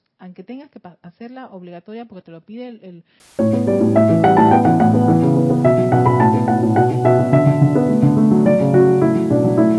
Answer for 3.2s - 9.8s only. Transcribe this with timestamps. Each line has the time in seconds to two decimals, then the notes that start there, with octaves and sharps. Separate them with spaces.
3.39 A2 C#5
3.53 B3
3.67 G3 D5
3.80 A2
3.95 A2 E5
4.09 E3
4.23 G3 F#5
4.37 A2 A5
4.51 B3 G5
4.65 E3 F#5
4.80 A2 F#5
4.94 B3
5.08 E3
5.22 C#3
5.36 B3
5.50 B3
5.64 B2 E5
5.78 F#3
5.92 B2 F#5
6.06 B2 B5
6.20 A2 A5
6.34 B3
6.48 A2 F#5
6.62 A2
6.76 B2 F#5
6.91 B2
7.04 B2 E5
7.19 B2
7.32 D3 E5
7.46 D3
7.62 D3
7.75 B3
7.89 A3
8.03 D3
8.17 A3
8.31 F#3
8.46 F#3 D5
8.60 C#3
8.73 F#3 F#4
8.87 F#3
9.01 A3 E4
9.15 F#3
9.30 B2 D4
9.44 F#3
9.57 A3 E4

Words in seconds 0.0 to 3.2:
aunque tengas que hacerla obligatoria porque te lo pide el,